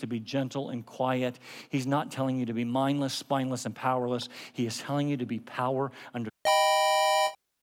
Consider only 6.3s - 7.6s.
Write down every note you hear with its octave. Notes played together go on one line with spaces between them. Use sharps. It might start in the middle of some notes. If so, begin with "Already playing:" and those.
D#5 G5 B5